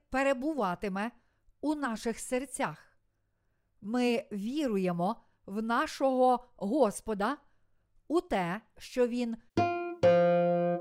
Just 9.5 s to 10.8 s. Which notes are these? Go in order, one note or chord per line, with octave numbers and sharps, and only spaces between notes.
F4
F3